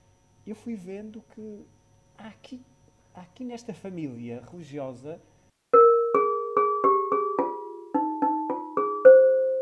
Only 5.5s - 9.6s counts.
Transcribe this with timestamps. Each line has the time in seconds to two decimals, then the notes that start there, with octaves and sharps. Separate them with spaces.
5.73 A#4
6.15 G#4
6.57 G#4
6.84 G4
7.12 G#4
7.39 F4
7.94 D#4
8.22 D#4
8.50 F4
8.77 G#4
9.05 C5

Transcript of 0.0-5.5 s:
eu fui vendo que há aqui, aqui nesta família religiosa,